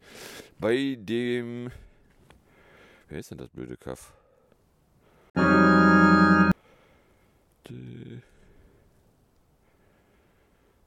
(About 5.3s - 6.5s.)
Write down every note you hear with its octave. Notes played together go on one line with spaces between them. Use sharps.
F2 F#3 G3 D#4 G#5 F6